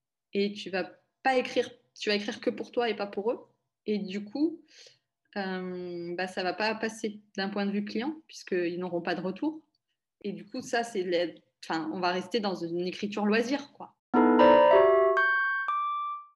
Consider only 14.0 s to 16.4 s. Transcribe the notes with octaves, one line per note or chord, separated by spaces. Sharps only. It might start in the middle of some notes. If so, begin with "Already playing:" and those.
B3 D#4 E4 A4 B4
C5 D5 A#5 B5
F#4 G4 E5
C#6 G6
D6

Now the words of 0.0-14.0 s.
et tu vas pas écrire, tu vas écrire que pour toi et pas pour eux. Et du coup, euh, bah, ça ne va pas passer d'un point de vue client, puisqu'ils n'auront pas de retour. Et du coup, ça, c'est enfin, on va rester dans une écriture loisir, quoi.